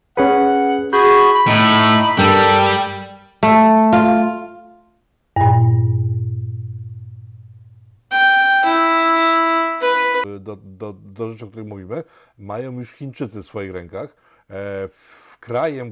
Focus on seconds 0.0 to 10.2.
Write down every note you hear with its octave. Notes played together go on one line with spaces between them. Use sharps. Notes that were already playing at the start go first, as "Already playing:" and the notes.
C#4 G#4 B4 F#5
F#4 G#4 B5 G6
B5
A2 D#4
G2 G3 A4 A#4 G5 G6
A3
F4
G2 A#2
G5
E4
B4